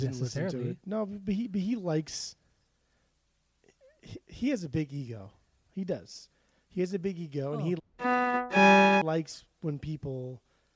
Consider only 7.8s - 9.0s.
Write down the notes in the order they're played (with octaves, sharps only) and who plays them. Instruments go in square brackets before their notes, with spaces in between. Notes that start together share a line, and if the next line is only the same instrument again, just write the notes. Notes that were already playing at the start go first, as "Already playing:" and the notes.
[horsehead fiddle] B3
G3 G#5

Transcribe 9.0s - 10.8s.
likes when people,